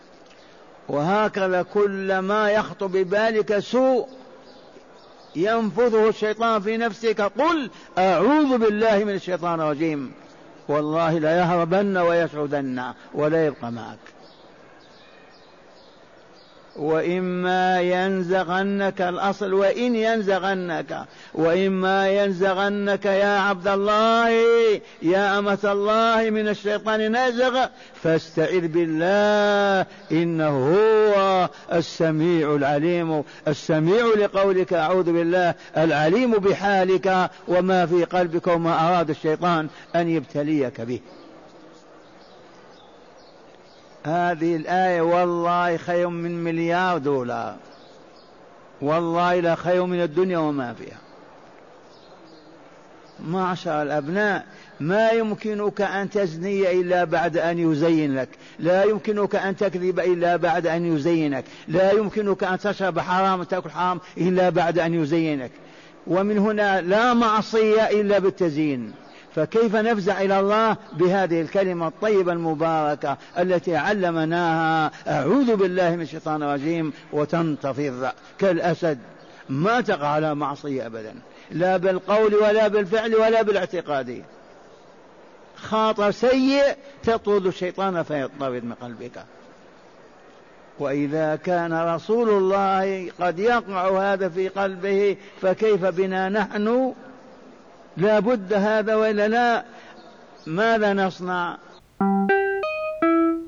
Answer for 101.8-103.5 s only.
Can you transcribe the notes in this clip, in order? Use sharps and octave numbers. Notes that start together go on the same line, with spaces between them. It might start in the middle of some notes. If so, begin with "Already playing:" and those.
G3
G4
D#5
E4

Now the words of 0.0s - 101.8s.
وهكذا كل ما يخطر ببالك سوء ينفذه الشيطان في نفسك. قل أعوذ بالله من الشيطان الرجيم. والله لا يهربن ويسعدن ولا يبقى معك. وإما ينزغنك الأصل وإن ينزغنك وإما ينزغنك يا عبد الله يا أمة الله من الشيطان نزغ فاستعذ بالله إنه هو السميع العليم السميع لقولك أعوذ بالله العليم بحالك وما في قلبك وما أراد الشيطان أن يبتليك به. هذه الآية والله خير من مليار دولار. والله لا خير من الدنيا وما فيها. معشر الأبناء ما يمكنك أن تزني إلا بعد أن يزين لك. لا يمكنك أن تكذب إلا بعد أن يزينك لا يمكنك أن تشرب حرام تأكل حرام إلا بعد أن يزينك ومن هنا لا معصية إلا بالتزيين. فكيف نفزع إلى الله بهذه الكلمة الطيبة المباركة التي علمناها؟ أعوذ بالله من الشيطان الرجيم وتنتفض كالأسد ما تقع على معصية أبدا. لا بالقول ولا بالفعل ولا بالاعتقاد. خاطر سيء تطرد الشيطان فيطرد من قلبك. وإذا كان رسول الله قد يقع هذا في قلبه فكيف بنا نحن لا بد هذا وإلا لا. ماذا نصنع